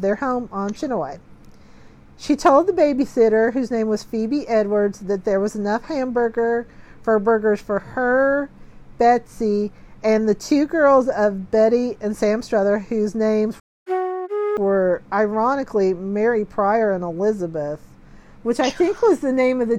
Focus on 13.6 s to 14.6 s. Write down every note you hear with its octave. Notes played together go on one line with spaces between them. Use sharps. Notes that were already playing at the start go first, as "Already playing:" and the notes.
F#4
G#4